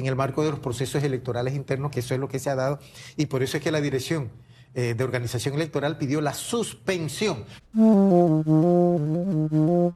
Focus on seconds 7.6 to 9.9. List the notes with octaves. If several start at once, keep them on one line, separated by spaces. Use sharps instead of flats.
A3
G3
F3
D#3
D#3
F3
D3
D#3
F3
G3
D#3
D#3
F3